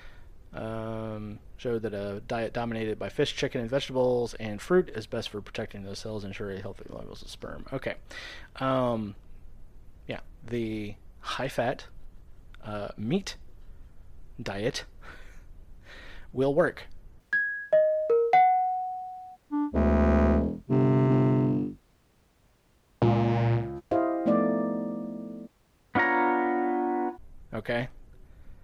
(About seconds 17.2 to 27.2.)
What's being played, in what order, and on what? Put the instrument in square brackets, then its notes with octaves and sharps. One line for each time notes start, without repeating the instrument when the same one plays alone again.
[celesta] G#6
D#5
A#4
F#5
[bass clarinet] D4
[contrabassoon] E1 [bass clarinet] D2
[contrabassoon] G1 [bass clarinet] C3
[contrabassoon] G1
[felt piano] C#2 [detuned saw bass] A#2
[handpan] E4 G4 C5 D#5 F5
F3 A3 B3 D#4 D5
[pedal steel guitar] B3 D4 F4 C#5 A#5